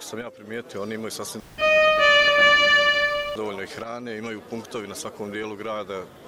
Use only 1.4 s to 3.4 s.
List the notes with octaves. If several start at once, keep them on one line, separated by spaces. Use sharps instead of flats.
D#5
D5
D5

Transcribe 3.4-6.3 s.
dovoljno i hrane, imaju punktovi na svakom dijelu grada,